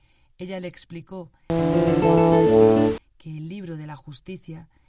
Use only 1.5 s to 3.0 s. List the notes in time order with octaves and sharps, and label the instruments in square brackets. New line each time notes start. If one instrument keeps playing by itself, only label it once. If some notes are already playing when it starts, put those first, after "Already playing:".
Already playing: [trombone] E3
[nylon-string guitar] D3
F3
D3
[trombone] E3 [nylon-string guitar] A4
[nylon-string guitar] A4
A4
[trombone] A2 [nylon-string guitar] D4
[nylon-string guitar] A3
D4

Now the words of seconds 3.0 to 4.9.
que el libro de la justicia